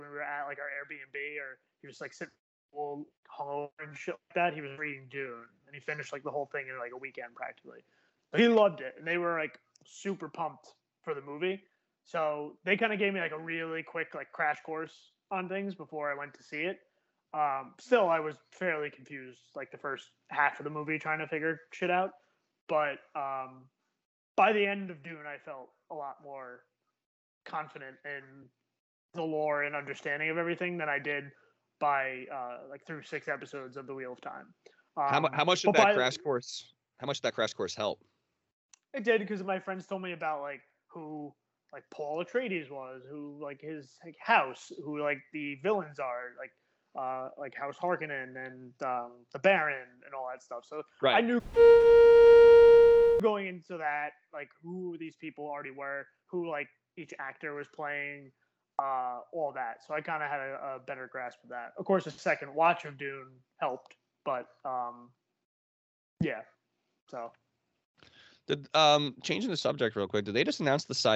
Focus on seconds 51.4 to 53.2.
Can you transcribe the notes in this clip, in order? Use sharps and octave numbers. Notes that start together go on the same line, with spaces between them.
A#4
A#4